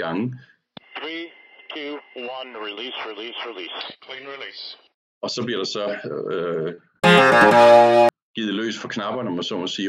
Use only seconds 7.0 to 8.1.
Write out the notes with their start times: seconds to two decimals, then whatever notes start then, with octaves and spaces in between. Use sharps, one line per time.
7.04 F3 G#3
7.17 C3
7.32 A#2
7.41 G#2
7.51 A#2